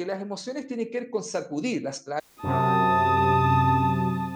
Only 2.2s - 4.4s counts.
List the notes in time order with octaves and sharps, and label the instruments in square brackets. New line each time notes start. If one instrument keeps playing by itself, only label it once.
[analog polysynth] F#2 C3 [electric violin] A5 D#6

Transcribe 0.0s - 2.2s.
las emociones tienen que ver con sacudir, la,